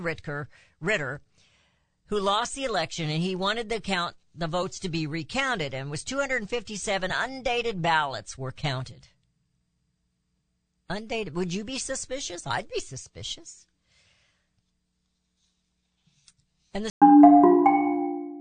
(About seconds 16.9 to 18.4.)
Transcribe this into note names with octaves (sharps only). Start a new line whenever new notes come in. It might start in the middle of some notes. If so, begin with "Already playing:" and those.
D4
F5
F4
G5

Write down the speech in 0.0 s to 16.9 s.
Ritker, Ritter, who lost the election and he wanted the count, the votes to be recounted and was 257 undated ballots were counted. Undated. Would you be suspicious? I'd be suspicious. And the